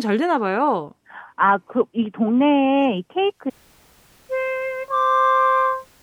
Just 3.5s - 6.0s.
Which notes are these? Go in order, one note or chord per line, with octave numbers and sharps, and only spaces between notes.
C5
C5 D6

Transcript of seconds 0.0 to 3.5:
잘 되나 봐요. 아, 그, 이 동네에 이 케이크